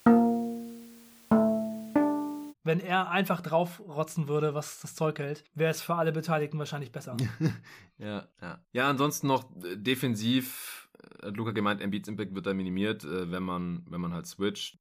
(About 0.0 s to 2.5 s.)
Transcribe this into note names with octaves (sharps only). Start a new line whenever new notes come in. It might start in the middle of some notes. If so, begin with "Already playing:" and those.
A#3
A3
D4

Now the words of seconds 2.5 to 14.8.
Wenn er einfach draufrotzen würde, was das Zeug hält, wäre es für alle Beteiligten wahrscheinlich besser. ja, ja. Ja, ansonsten noch äh, defensiv hat Luca gemeint, Embiids Impact wird da minimiert, äh, wenn man, wenn man halt switcht.